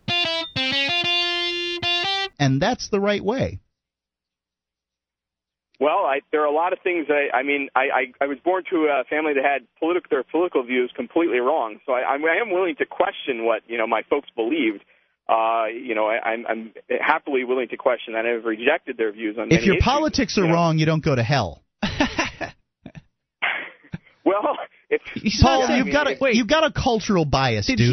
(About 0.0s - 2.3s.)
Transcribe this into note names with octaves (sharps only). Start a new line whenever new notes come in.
F4
E4
C4
C#4
F4
F4
F4
G4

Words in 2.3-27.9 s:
and that's the right way. Well, I, there are a lot of things. I, I mean, I, I, I was born to a family that had political their political views completely wrong. So I, I, I am willing to question what you know my folks believed. Uh, you know, I, I'm, I'm happily willing to question that. I've rejected their views on. If your issues, politics are you know? wrong, you don't go to hell. well, it's Paul, yeah, you've mean, got a it- you've got a cultural bias, Did dude.